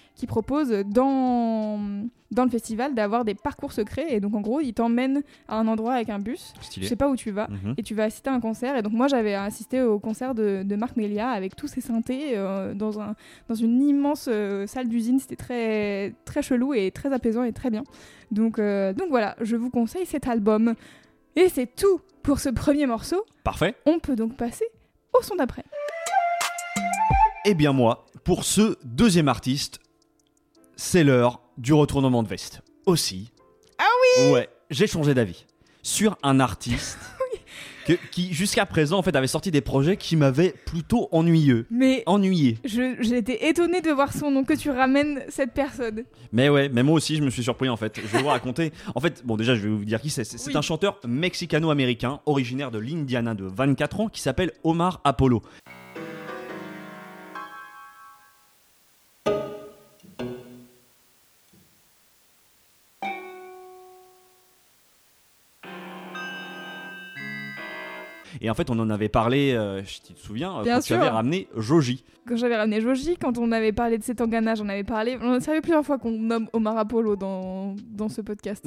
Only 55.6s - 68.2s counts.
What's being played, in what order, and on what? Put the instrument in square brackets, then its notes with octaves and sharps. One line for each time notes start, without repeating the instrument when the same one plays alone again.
[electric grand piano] B1 C#7
A2 D#3 E3 G3 B4 E7
D#2 F#4 B4 C5 D6 G#6
G#2 D#3 F#3 E4 F#4
G#5 C6 C#6 E6 G6 G#6
[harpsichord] D2 D4 G#4 D#5 D#6
B2
[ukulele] F#4 F#5 G5
[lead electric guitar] D#3 G3 [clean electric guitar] F#3 F4 C5
[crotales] D#6 G6 E7
[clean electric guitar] C#3 G#3 [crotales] G#6 B6 C7
[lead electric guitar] F#3 D#4 [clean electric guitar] E4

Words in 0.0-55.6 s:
qui propose dans, dans le festival d'avoir des parcours secrets. Et donc, en gros, ils t'emmènent à un endroit avec un bus. Stylé. sais pas où tu vas. Mhm. Et tu vas assister à un concert. Et donc, moi, j'avais assisté au concert de, de Marc Melia avec tous ses synthés euh, dans, un, dans une immense euh, salle d'usine. C'était très, très chelou et très apaisant et très bien. Donc, euh, donc voilà, je vous conseille cet album. Et c'est tout pour ce premier morceau. Parfait. On peut donc passer au son d'après. Eh bien moi, pour ce deuxième artiste, c'est l'heure du retournement de veste. Aussi. Ah oui Ouais, j'ai changé d'avis. Sur un artiste que- qui, jusqu'à présent, en fait, avait sorti des projets qui m'avaient plutôt ennuyeux. Mais Ennuyé. j'ai été étonnée de voir son nom, que tu ramènes cette personne. Mais ouais, mais moi aussi, je me suis surpris, en fait. Je vais vous raconter. En fait, bon, déjà, je vais vous dire qui c'est. C'est Oui. un chanteur mexicano-américain, originaire de l'Indiana de 24 ans, qui s'appelle Omar Apollo.